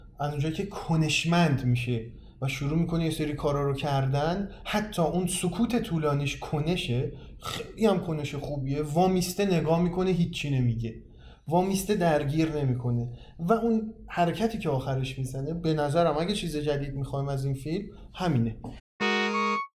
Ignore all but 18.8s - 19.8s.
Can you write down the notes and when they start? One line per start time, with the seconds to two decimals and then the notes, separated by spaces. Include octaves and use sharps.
19.01 G#3 F#4 A#4 D#6
19.34 C#6